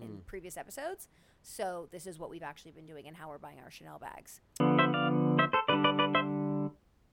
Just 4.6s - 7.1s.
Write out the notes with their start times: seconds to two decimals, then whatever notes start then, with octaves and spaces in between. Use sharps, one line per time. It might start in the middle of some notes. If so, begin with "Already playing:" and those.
Already playing: D3 F3 B3
4.79 C5 E5
4.94 D5 F5
5.39 C5 E5
5.53 A4 C5
5.68 D3 G3 D4 B4 D5
5.84 B4 D5
5.99 B4 D5
6.15 C5 E5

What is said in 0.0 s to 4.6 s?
in previous episodes. So this is what we've actually been doing and how we're buying our Chanel bags.